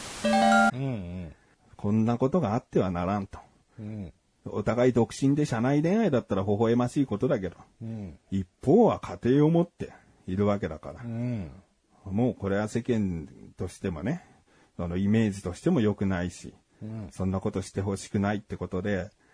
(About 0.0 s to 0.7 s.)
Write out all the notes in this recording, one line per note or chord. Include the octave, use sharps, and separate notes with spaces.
A3 D5
G5
A3 F5
F6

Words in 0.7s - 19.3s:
うんうん。こんなことがあってはならんと。うん。お互い独身で社内恋愛だったら微笑ましいことだけど、うん。一方は家庭を持って、いるわけだからう。ん。もうこれは世間としてもね、そのイメージとしても良くないし、うん。そんなことしてほしくないってことで、